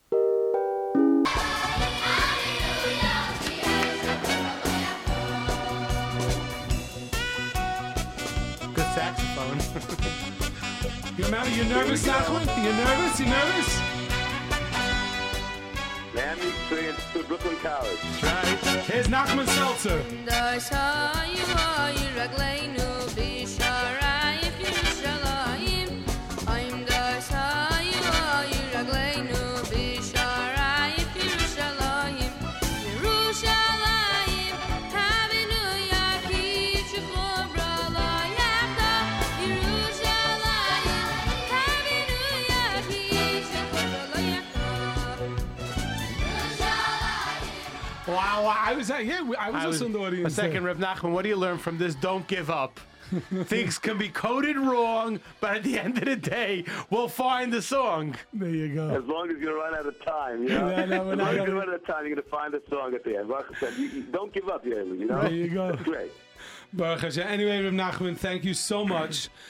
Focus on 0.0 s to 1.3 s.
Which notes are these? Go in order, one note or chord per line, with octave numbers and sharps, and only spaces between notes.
G4 A#4 D#5
G4 B4 D5 G5
C#4 E4 G#4